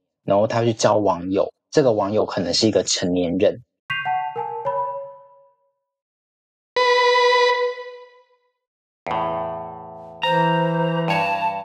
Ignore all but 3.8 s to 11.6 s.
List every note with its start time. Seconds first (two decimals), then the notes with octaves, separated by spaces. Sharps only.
3.90 C#6 G6 B6 C7 D#7 F7
4.05 F#5 A5
4.36 A#4 G#5 A5
4.65 C#5 B5
6.76 B4
9.07 E2 A2
10.23 E3 C5 A#5
11.08 G2 C#5 A5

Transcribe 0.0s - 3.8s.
然后他去交网友，这个网友可能是一个成年人。